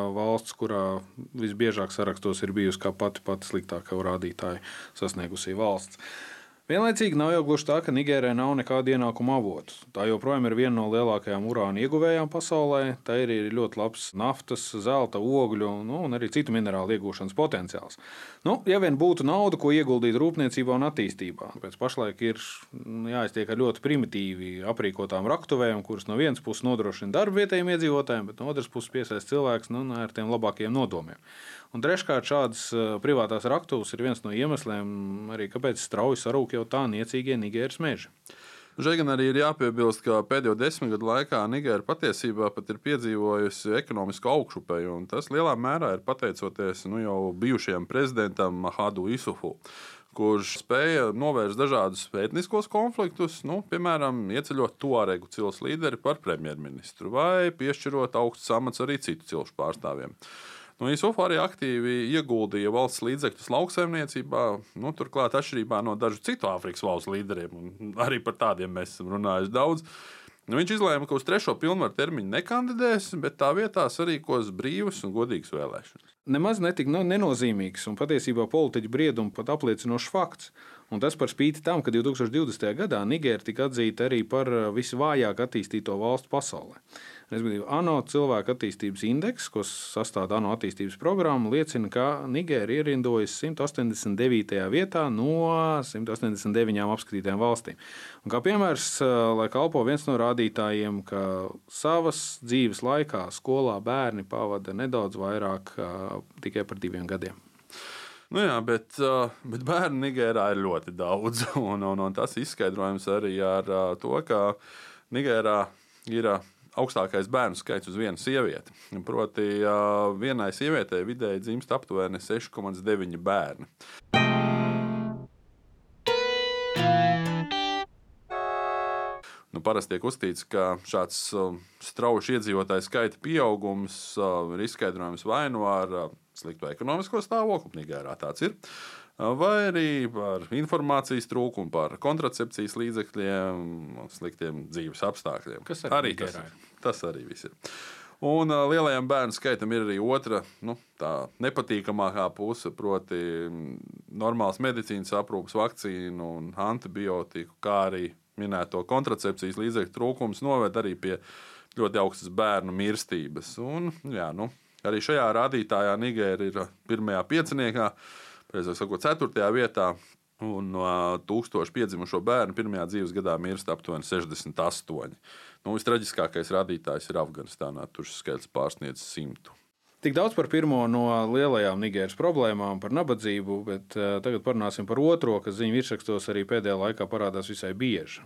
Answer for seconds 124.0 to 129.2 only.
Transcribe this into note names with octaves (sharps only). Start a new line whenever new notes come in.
C3 F3 G#3 A3 D#5 G5
B3 A#4 B4
A#2 E3 F4 F5
D4
G4
F#4 G#4 C#5 D#5 E5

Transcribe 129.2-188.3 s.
Nu, parasti tiek uzskatīts, ka šāds strauji iedzīvotāju skaita pieaugums ir izskaidrojams vai nu ar sliktu ekonomisko stāvokli, Nigērā tāds ir, vai arī par informācijas trūkumu, par kontracepcijas līdzekļiem, sliktiem dzīves apstākļiem. Kas arī, arī tas, tas arī viss ir. Un lielajam bērnu skaitam ir arī otra, nu, tā nepatīkamākā puse, proti, normāls medicīnas aprūpes, vakcīnu un antibiotiku, kā arī minēto kontracepcijas līdzekļu trūkums noved arī pie ļoti augstas bērnu mirstības. Un, jā, nu, arī šajā rādītājā Nigēra ir pirmajā pieciniekā, precīzāk sakot, ceturtajā vietā. Un no tūkstoša piedzimušo bērnu pirmajā dzīves gadā mirst aptuveni 68. Nu, Vistraģiskākais rādītājs ir Afganistānā. Tur šis skaits pārsniedz simtu. Tik daudz par pirmo no lielajām Nigēras problēmām, par nabadzību, bet uh, tagad parunāsim par otro, kas ziņu virsrakstos arī pēdējā laikā parādās visai bieži.